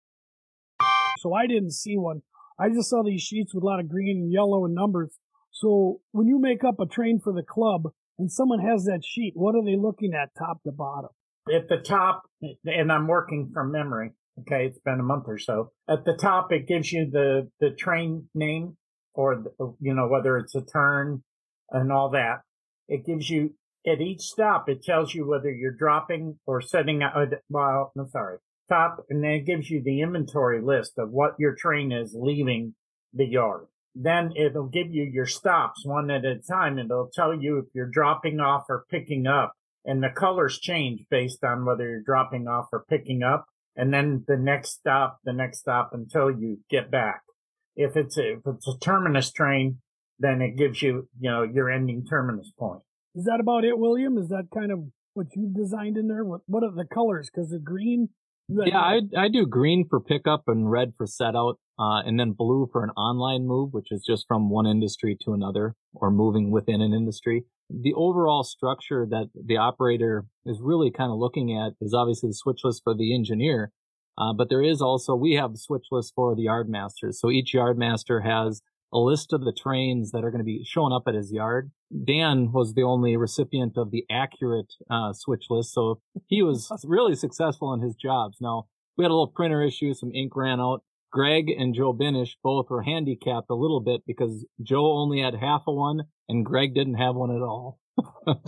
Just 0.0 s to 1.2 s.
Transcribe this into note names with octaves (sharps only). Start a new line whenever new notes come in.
G5 C6 D6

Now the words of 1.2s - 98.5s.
so I didn't see one. I just saw these sheets with a lot of green and yellow and numbers. So when you make up a train for the club, and someone has that sheet, what are they looking at top to bottom? At the top, and I'm working from memory. Okay. It's been a month or so. At the top, it gives you the, the train name or, the, you know, whether it's a turn and all that. It gives you at each stop, it tells you whether you're dropping or setting out, well, I'm sorry, top, and then it gives you the inventory list of what your train is leaving the yard then it'll give you your stops one at a time. and It'll tell you if you're dropping off or picking up and the colors change based on whether you're dropping off or picking up. And then the next stop, the next stop until you get back. If it's a, if it's a terminus train, then it gives you, you know, your ending terminus point. Is that about it, William? Is that kind of what you've designed in there? What, what are the colors? Cause the green. Yeah, I, I do green for pickup and red for set out uh, and then blue for an online move, which is just from one industry to another or moving within an industry. The overall structure that the operator is really kind of looking at is obviously the switch list for the engineer. Uh, but there is also, we have switch list for the yard masters. So each yard master has a list of the trains that are going to be showing up at his yard. Dan was the only recipient of the accurate uh, switch list, so he was really successful in his jobs. Now we had a little printer issue, some ink ran out, Greg and Joe Binish both were handicapped a little bit because Joe only had half a one and Greg didn't have one at all.